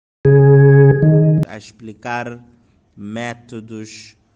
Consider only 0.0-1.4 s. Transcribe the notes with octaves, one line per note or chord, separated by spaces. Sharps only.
C#3 G#4
D#3